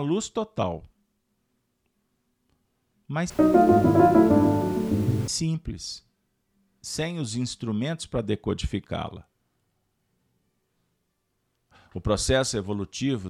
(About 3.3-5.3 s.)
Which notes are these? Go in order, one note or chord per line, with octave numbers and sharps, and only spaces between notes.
F#3 D#4
A3 F4
G#2 F4
D#3 E4
E4
F#3 F4
A3 E4
G#2 D4
D#3
F#3
A3
G#2
C3